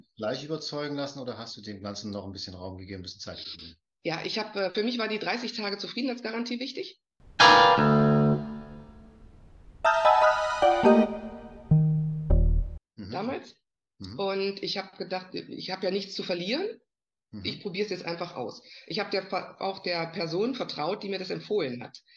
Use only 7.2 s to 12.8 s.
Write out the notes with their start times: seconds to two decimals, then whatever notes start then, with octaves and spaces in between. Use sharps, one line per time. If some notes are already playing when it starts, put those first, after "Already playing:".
7.40 A#4 B4 D5 F5 G5 G#5
7.78 D2
9.85 E5 A5 A#5 D#6 F6 G6
10.05 D#5 F#5 G#5 A5 B5 E6
10.22 D#5 B5 D#6 F6 F#6
10.62 F4 D5 F#5 G5
10.83 A3 A#3 G4 D#5
11.71 D#3
12.30 D#1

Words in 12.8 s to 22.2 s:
mhm. damals. Mhm. Und ich habe gedacht, ich habe ja nichts zu verlieren. Mhm. Ich probiere es jetzt einfach aus. Ich habe der, auch der Person vertraut, die mir das empfohlen hat.